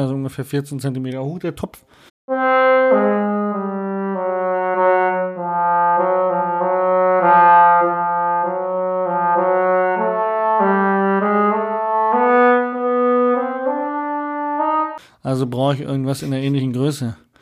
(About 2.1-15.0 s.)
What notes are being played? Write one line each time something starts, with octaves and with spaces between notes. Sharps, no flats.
C4
G#3
G3
F#3
F#3
F3
F#3
F3
F#3
F3
F3
F#3
F3
F#3
A3
G3
G#3
A3
B3
B3
C4
D4
D#4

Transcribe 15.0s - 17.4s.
Also brauche ich irgendwas in der ähnlichen Größe.